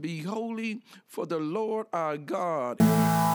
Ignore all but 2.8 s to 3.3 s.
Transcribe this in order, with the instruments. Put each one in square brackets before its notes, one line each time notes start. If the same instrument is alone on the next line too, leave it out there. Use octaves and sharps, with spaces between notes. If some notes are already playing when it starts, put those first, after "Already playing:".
Already playing: [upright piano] A2 E3 A3